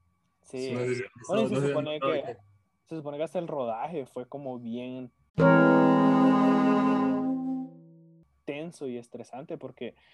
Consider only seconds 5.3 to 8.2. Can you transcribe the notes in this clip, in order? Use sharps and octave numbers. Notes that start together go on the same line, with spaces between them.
A2 E3 G#3 C4 A#4 C#5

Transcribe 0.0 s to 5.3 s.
Sí. No Bueno, no se supone que, se supone que hasta el rodaje fue como bien